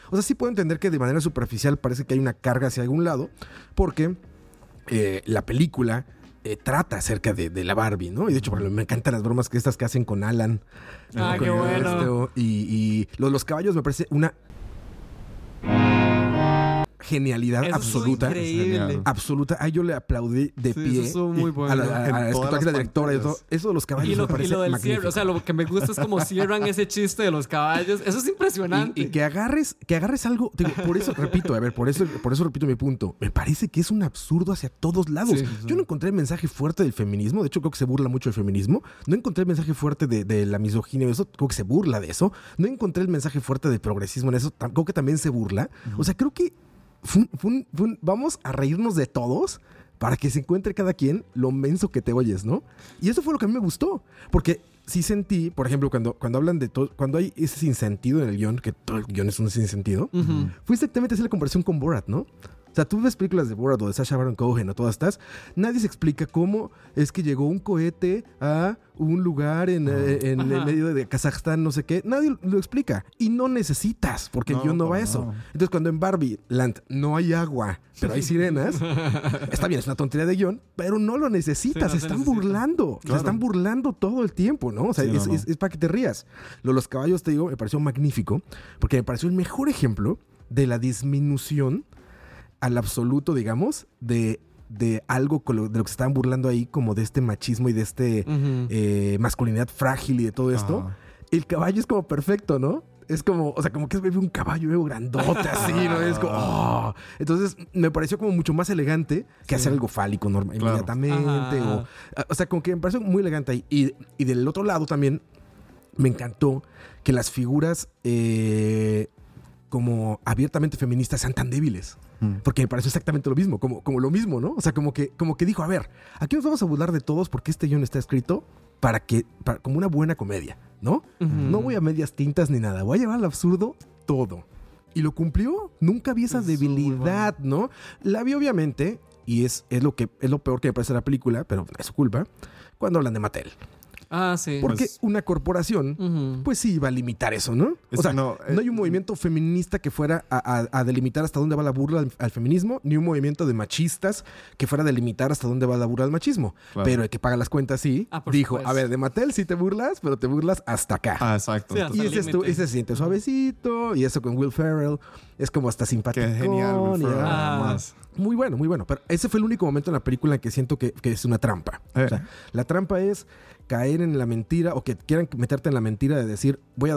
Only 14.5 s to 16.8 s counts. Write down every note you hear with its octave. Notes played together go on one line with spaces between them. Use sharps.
G#2 B2 F3 G#3 D#4 F4
D3 G3 D#4 G4